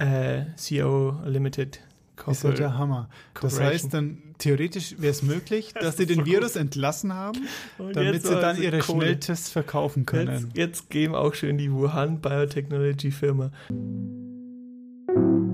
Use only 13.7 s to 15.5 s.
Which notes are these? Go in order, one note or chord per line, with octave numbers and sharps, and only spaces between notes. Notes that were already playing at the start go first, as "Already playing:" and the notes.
Already playing: A2 G3 B3
F#4
A2 F#3 C4 E4